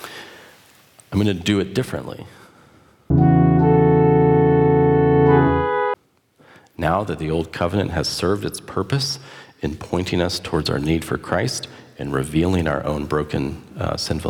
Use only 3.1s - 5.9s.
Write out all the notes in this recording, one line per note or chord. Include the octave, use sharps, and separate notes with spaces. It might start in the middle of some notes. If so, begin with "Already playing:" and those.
Already playing: E2 C#3 E3
F#4
F#4 A4
G#4 B4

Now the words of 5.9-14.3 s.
Now that the old covenant has served its purpose in pointing us towards our need for Christ and revealing our own broken, uh, sinful